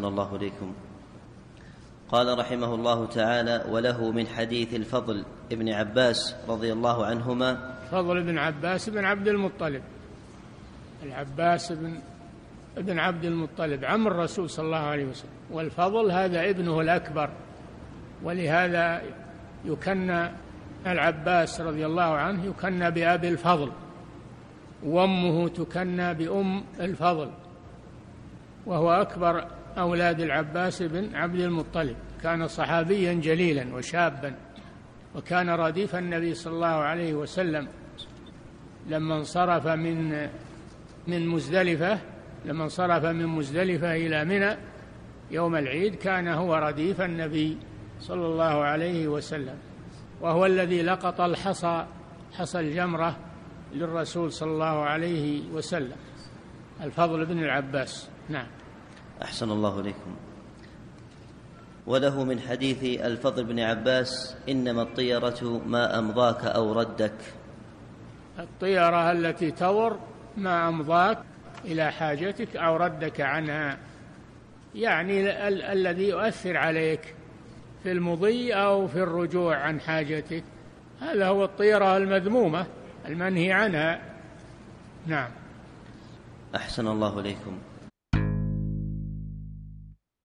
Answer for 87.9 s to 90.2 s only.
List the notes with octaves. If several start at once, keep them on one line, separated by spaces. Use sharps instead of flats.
G#1 G#2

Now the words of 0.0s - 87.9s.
الله إليكم. قال رحمه الله تعالى وله من حديث الفضل ابن عباس رضي الله عنهما. فضل بن عباس بن عبد المطلب. العباس بن ابن عبد المطلب عم الرسول صلى الله عليه وسلم. والفضل هذا ابنه الأكبر. ولهذا يكنى العباس رضي الله عنه يكنى بأبي الفضل وأمه تكنى بأم الفضل وهو أكبر أولاد العباس بن عبد المطلب. كان صحابيا جليلا وشابا وكان رديف النبي صلى الله عليه وسلم. لما انصرف من من مزدلفة لما انصرف من مزدلفة إلى منى يوم العيد كان هو رديف النبي صلى الله عليه وسلم. وهو الذي لقط الحصى حصى الجمرة للرسول صلى الله عليه وسلم. الفضل بن العباس. نعم. أحسن الله إليكم. وله من حديث الفضل بن عباس إنما الطيرة ما أمضاك أو ردك. الطيرة التي تضر ما أمضاك إلى حاجتك أو ردك عنها. يعني ال- الذي يؤثر عليك. في المضي أو في الرجوع عن حاجتك هذا هو الطيرة المذمومة المنهي عنها. نعم. أحسن الله إليكم.